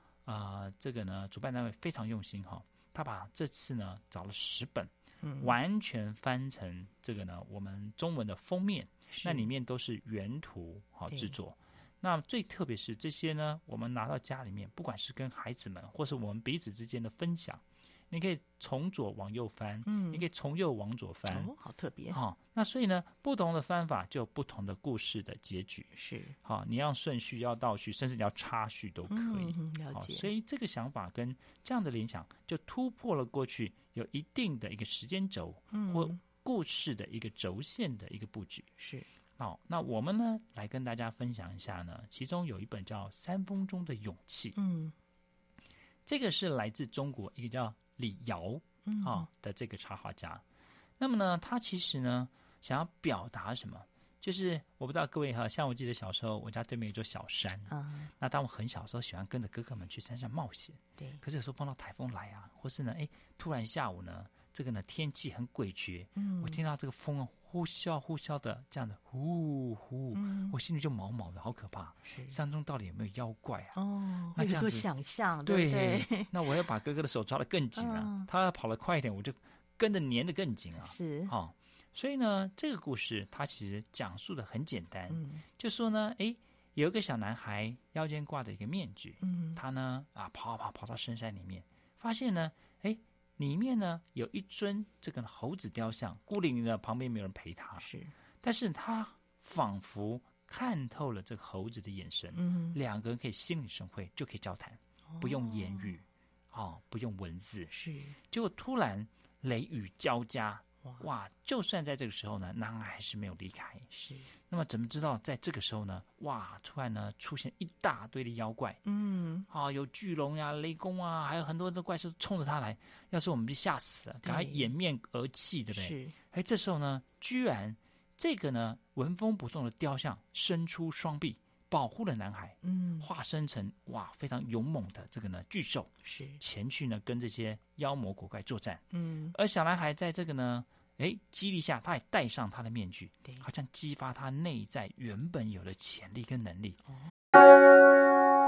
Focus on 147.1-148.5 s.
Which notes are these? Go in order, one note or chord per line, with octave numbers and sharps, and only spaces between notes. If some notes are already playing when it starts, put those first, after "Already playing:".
C#4 F#4 C#5